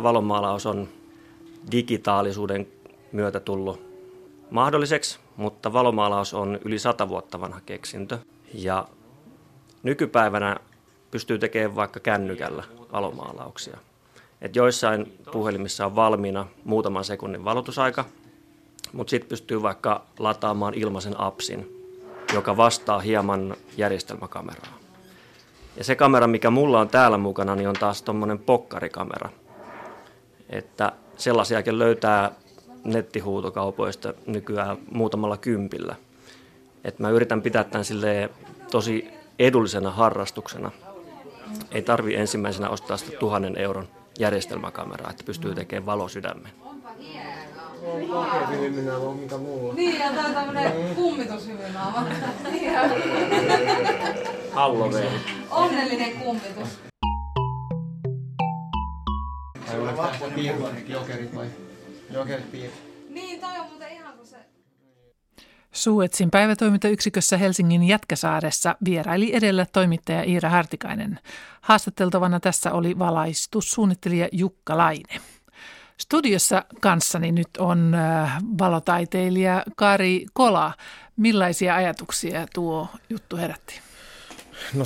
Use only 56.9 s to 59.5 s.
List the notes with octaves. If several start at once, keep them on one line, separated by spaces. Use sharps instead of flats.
C#2 G#5 A#5
C3 A5 B5
E3
C3
E3 G5 A5
C#2 A5 B5
C#2 B5 C#6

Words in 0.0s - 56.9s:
valonmaalaus on digitaalisuuden myötä tullut mahdolliseksi, mutta valomaalaus on yli sata vuotta vanha keksintö. Ja nykypäivänä pystyy tekemään vaikka kännykällä valomaalauksia. Et joissain puhelimissa on valmiina muutaman sekunnin valotusaika, mutta sitten pystyy vaikka lataamaan ilmaisen appsin, joka vastaa hieman järjestelmäkameraa. Ja se kamera, mikä mulla on täällä mukana, niin on taas tuommoinen pokkarikamera. Että sellaisiakin löytää nettihuutokaupoista nykyään muutamalla kympillä. Et mä yritän pitää tämän tosi edullisena harrastuksena. Ei tarvi ensimmäisenä ostaa sitä tuhannen euron järjestelmäkameraa, että pystyy tekemään valosydämen. Niin, ja tää on tämmönen kummitushyvynaava. Halloween. Onnellinen kummitus.